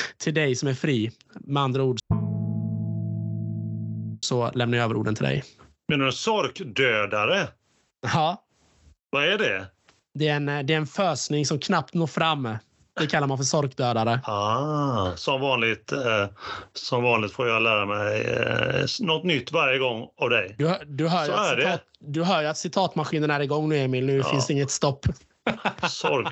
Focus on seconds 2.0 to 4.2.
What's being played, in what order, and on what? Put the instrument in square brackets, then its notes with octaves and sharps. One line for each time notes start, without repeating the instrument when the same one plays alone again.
[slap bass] A2 E3 G#3 A3